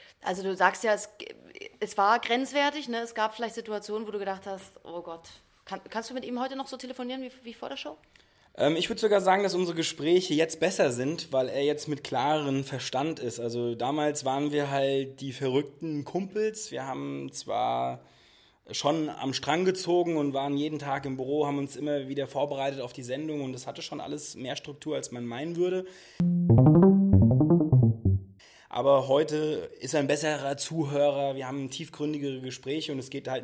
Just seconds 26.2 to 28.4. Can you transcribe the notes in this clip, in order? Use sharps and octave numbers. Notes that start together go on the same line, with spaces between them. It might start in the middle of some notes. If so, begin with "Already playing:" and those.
Already playing: F3
A#2
C3
D#3
F3
G3
G2
A#2
C3
D#3
F3
D#3
C3
A#2
G2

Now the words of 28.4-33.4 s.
Aber heute ist er ein besserer Zuhörer, wir haben tiefgründigere Gespräche und es geht halt